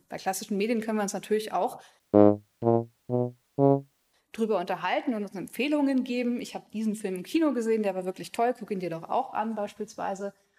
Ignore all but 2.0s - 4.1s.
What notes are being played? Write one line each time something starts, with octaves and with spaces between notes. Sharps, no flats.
G#2
A#2
B2
C#3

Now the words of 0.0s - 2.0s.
Bei klassischen Medien können wir uns natürlich auch